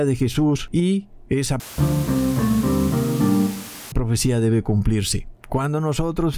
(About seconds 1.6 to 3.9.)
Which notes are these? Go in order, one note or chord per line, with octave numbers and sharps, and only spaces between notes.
D2 D3 F3
C2 C3 G3 C4
C2 A#2 F3 A3
D#2 D3 G3 C4
C3 D#3 A#3
A2 G3 A#3 D4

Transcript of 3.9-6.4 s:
profecía debe cumplirse. Cuando nosotros